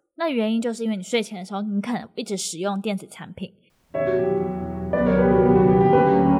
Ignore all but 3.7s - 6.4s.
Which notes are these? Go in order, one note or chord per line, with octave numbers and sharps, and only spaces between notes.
E2 B2 F#3 C#5 E5
F#4
G4
C#2 B2 F#3 B3 B4 D5
A#4 C#5
G4 B4
F#4 A#4
G4
F#4
G4
G4
D2 D3 F#3 A#3 C#4 G4 B4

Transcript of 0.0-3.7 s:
那原因就是因为你睡前的时候，你可能一直使用电子产品，